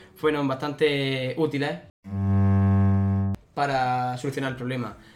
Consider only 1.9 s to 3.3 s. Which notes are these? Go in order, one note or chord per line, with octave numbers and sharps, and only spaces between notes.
G2